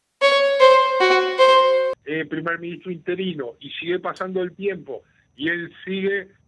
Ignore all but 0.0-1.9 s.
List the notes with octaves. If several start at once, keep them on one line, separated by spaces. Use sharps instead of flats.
C#5
C5
F#4
C5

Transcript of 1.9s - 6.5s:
eh, primer ministro interino y sigue pasando el tiempo y él sigue,